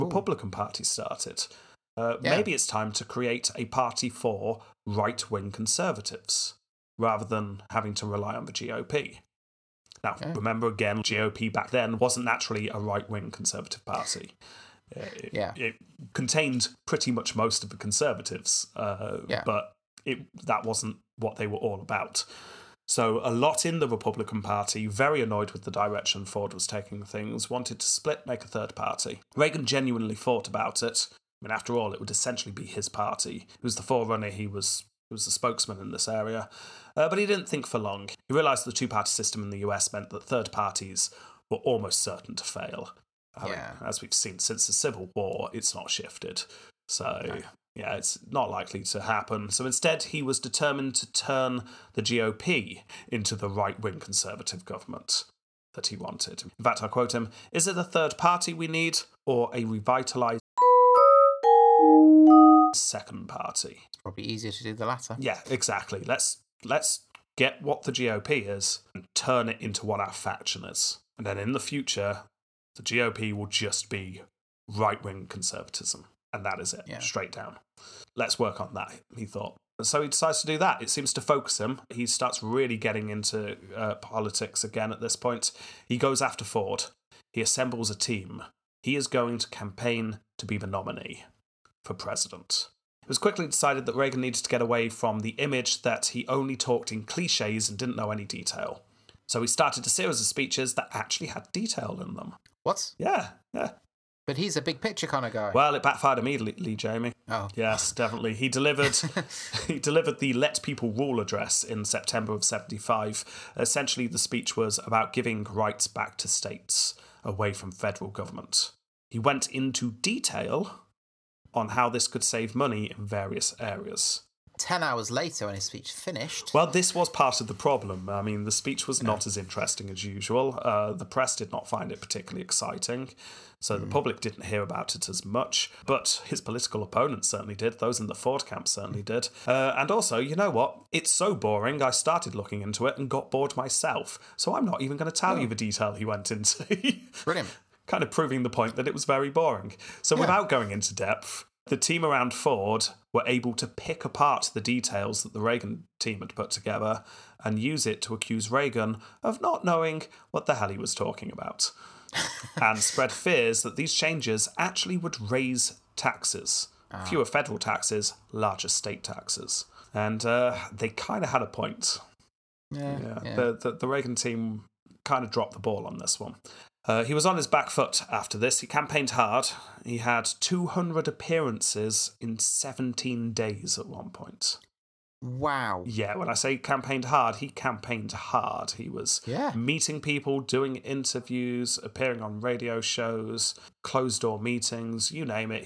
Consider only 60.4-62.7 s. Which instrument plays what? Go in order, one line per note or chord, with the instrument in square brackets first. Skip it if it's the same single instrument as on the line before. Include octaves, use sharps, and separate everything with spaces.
[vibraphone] B4 B5
C#5 D#6 E6
A#4 G5 G#5
[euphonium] D#4
[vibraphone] F#5 D#6